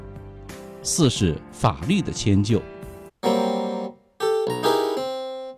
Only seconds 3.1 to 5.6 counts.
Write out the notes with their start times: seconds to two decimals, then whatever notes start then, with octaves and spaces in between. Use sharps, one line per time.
3.23 F#3 G3 A#3 C4
4.20 G4 A4
4.47 B1 A#5
4.63 D#4 E4 G4 G#4 A#4 B4
4.97 C4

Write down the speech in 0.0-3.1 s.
四是法律的迁就，